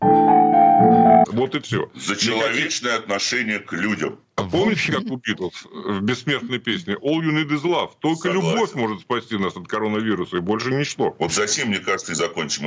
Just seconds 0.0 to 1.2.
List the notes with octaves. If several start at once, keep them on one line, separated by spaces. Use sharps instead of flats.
E3 A3 D4 G5 A5
F#5 G#5
F5 G5
A#2 F3 A3 F#5
G5
E5 F#5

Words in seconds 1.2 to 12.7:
Вот и все. За человечное отношение к людям. Помните, как у Битлз в бессмертной песне «All you need is love»? Только Согласен. любовь может спасти нас от коронавируса, и больше ничто. Вот затем, мне кажется, и закончим.